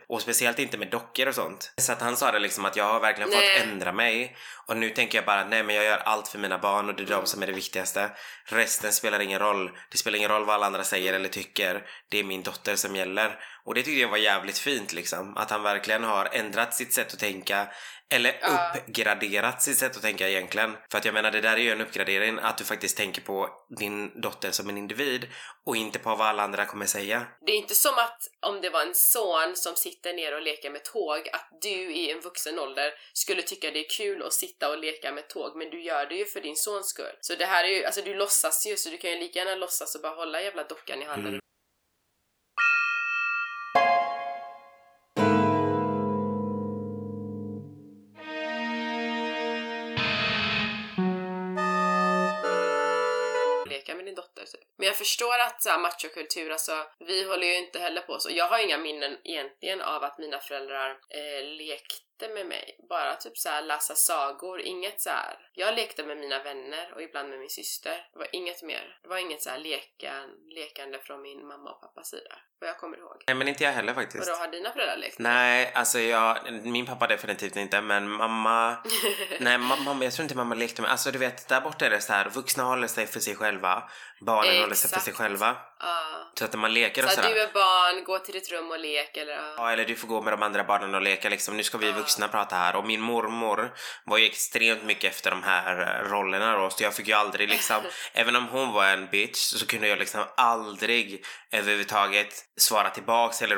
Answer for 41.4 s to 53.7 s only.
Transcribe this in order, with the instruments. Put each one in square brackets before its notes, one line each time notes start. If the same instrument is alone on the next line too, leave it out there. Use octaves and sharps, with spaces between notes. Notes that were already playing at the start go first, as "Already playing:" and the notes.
[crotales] D6 F6 A#6 D#7 E7
[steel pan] C#5 G#5 C6 [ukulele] F5
[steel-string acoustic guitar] G#2 D3 G#3 A#3 B4 E5
[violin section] A#3 D#4
[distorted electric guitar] G#3 A3
[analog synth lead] F#3
[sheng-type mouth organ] D#5 A5
[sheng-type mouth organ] D4 A4 F6 [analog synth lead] B4
[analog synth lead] B4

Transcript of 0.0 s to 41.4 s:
Och speciellt inte med dockor och sånt. Så att han sa det liksom att jag har verkligen Nej. fått ändra mig. Och nu tänker jag bara, nej men jag gör allt för mina barn och det är de som är det viktigaste. Resten spelar ingen roll. Det spelar ingen roll vad alla andra säger eller tycker. Det är min dotter som gäller. Och det tyckte jag var jävligt fint liksom. Att han verkligen har ändrat sitt sätt att tänka. Eller Ja. uppgraderat sitt sätt att tänka egentligen. För att jag menar det där är ju en uppgradering. Att du faktiskt tänker på din dotter som en individ. Och inte på vad alla andra kommer säga. Det är inte som att om det var en son som sitter ner och leker med tåg, att du i en vuxen ålder skulle tycka det är kul att sitta och leka med tåg, men du gör det ju för din sons skull. Så det här är ju, alltså du låtsas ju, så du kan ju lika gärna låtsas och bara hålla jävla dockan i handen Mm.